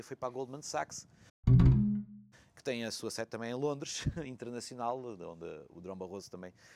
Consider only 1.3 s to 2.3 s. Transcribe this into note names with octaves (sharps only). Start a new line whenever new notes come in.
C3
F3
C3
E4
G#3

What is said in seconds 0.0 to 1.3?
foi para a Goldman Sachs,